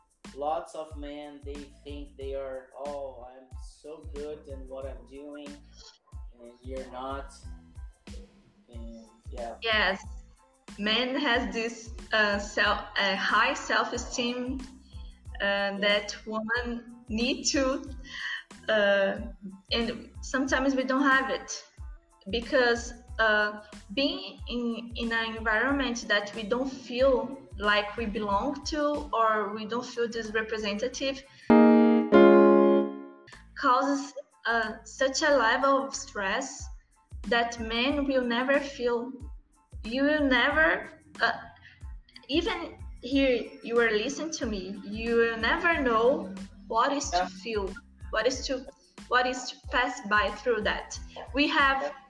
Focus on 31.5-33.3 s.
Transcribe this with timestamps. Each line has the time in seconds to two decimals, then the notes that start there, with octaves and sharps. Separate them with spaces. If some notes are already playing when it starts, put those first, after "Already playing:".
Already playing: A#3 D#4 G#4
32.12 G#3 C#4 F4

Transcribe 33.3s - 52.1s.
causes uh, such a level of stress that men will never feel. You will never, uh, even here, you are listening to me. You will never know what is to feel, what is to, what is to pass by through that. We have